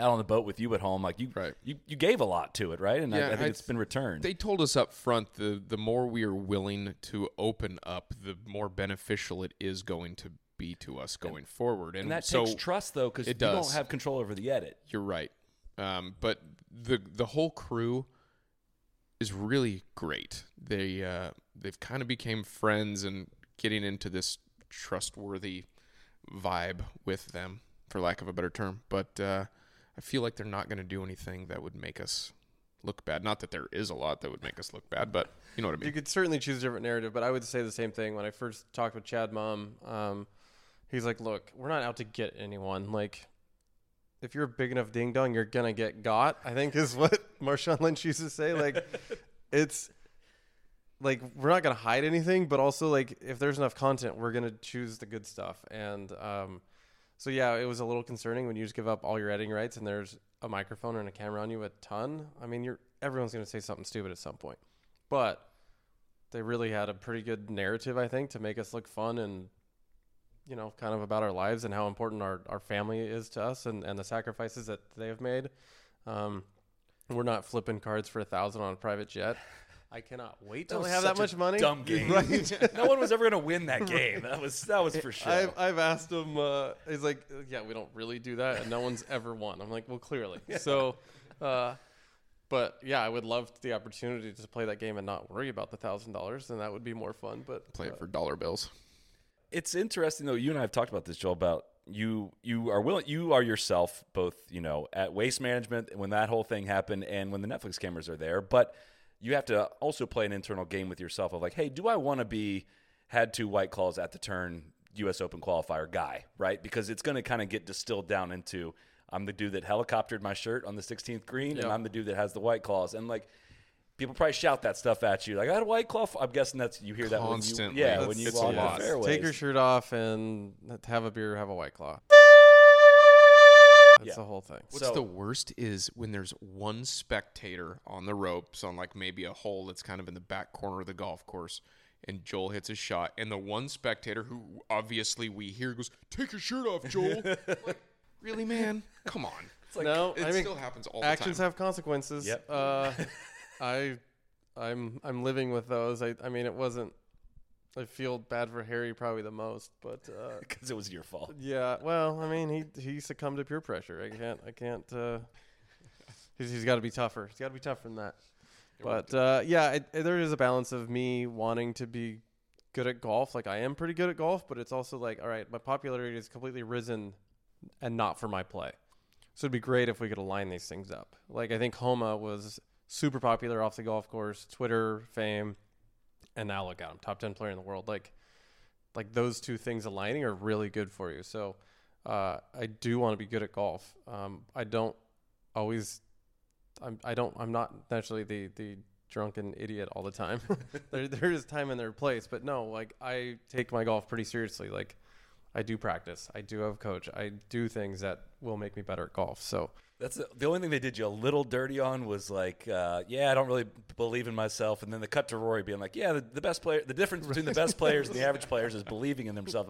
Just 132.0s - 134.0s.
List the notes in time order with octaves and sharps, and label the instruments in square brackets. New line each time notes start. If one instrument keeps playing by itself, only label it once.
[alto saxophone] D5